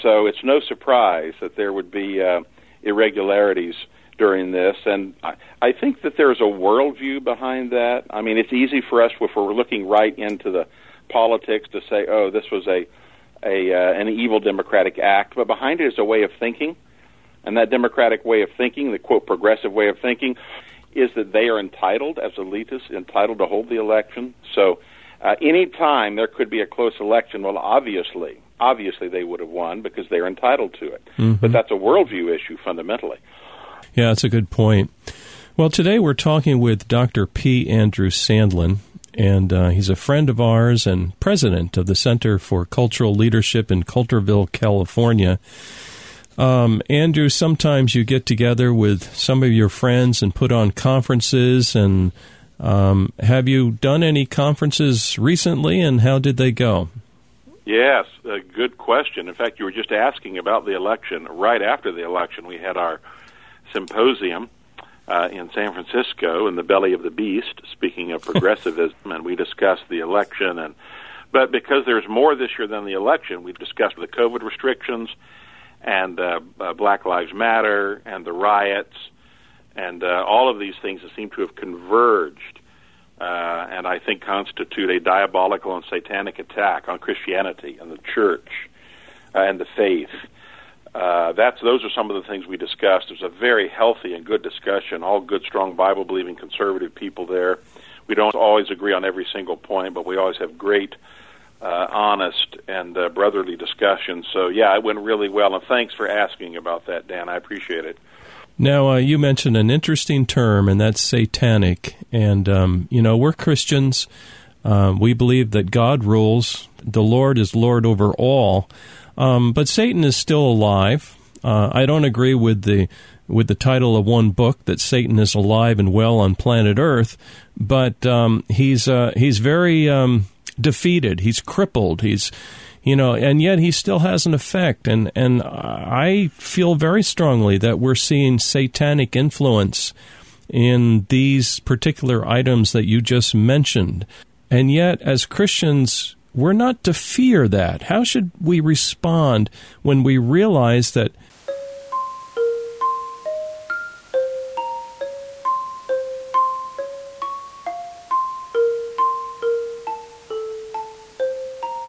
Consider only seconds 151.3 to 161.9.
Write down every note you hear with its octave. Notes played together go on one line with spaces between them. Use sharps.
C#5
C6
A#4
C6
D#5
F6
C5
A#5
C#5
C6
C5
C6
C#5
C#6
F5
C6
A#4
C6
A#4
A5
A4
A5
C5
A#5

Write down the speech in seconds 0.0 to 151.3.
So it's no surprise that there would be uh, irregularities during this. And I, I think that there's a worldview behind that. I mean, it's easy for us if we're looking right into the politics to say, "Oh, this was a a uh, an evil democratic act," but behind it is a way of thinking, and that democratic way of thinking, the quote progressive way of thinking, is that they are entitled, as elitists, entitled to hold the election. So, uh, any time there could be a close election, well, obviously, obviously they would have won because they're entitled to it. But that's a worldview issue fundamentally. Yeah, that's a good point. Well, today we're talking with Dr. P. Andrew Sandlin, and uh, he's a friend of ours and president of the Center for Cultural Leadership in Coulterville, California. Um, Andrew, sometimes you get together with some of your friends and put on conferences. And um, have you done any conferences recently, and how did they go? Yes, a good question. In fact, you were just asking about the election. Right after the election, we had our symposium uh, in San Francisco in the belly of the beast. Speaking of progressivism, and we discussed the election. And but because there's more this year than the election, we've discussed the COVID restrictions and uh, uh, Black Lives Matter and the riots and uh, all of these things that seem to have converged uh, and I think constitute a diabolical and satanic attack on Christianity and the church uh, and the faith. Uh, that's those are some of the things we discussed. It was a very healthy and good discussion. All good, strong Bible believing conservative people there. We don't always agree on every single point, but we always have great, uh, honest, and uh, brotherly discussions. So yeah, it went really well. And thanks for asking about that, Dan. I appreciate it. Now, uh, you mentioned an interesting term, and that's satanic. And, um, you know, we're Christians. Uh, we believe that God rules, the Lord is Lord over all. Um, but Satan is still alive. Uh, I don't agree with the with the title of one book that Satan is alive and well on planet Earth, but um, he's uh, he's very um, defeated. He's crippled. He's you know, and yet he still has an effect. And and I feel very strongly that we're seeing satanic influence in these particular items that you just mentioned. And yet, as Christians, we're not to fear that. How should we respond when we realize that